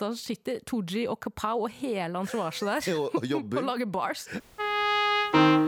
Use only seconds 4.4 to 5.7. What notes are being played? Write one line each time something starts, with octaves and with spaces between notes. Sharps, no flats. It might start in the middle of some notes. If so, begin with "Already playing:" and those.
G#4
D#3 C4